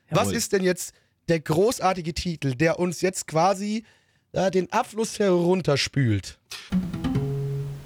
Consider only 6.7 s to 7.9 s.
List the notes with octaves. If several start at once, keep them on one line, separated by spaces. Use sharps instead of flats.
F#3
E3
E3
C4
C#3